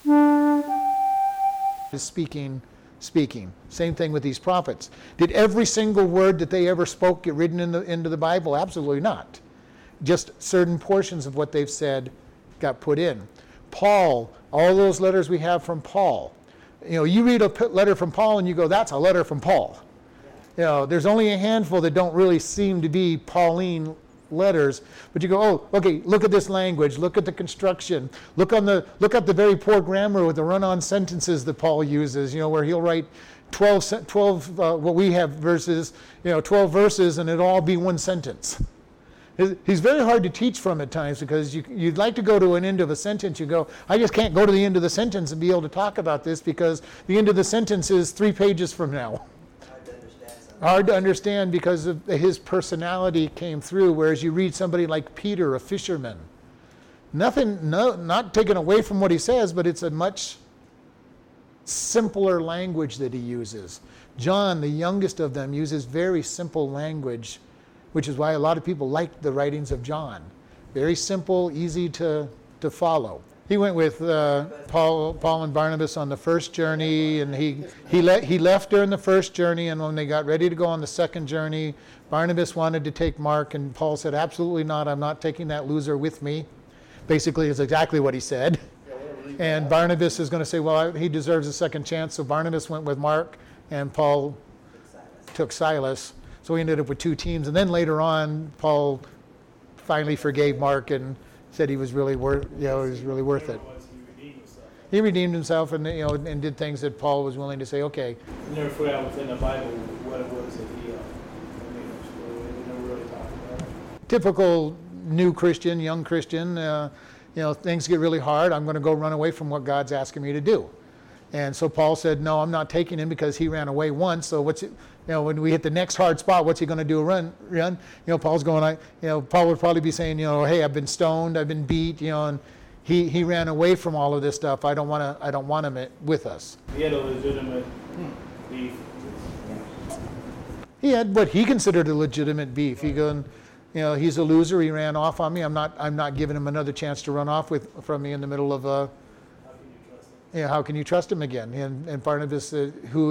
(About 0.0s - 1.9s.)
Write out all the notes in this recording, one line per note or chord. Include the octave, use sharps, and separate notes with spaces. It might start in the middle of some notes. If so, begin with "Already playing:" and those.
D4
G5